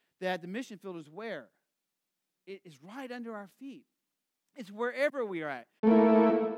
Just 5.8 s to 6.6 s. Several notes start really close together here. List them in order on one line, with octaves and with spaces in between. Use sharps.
A3 A#3 E4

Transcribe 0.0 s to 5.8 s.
That the mission field is where? It is right under our feet. It's wherever we are at.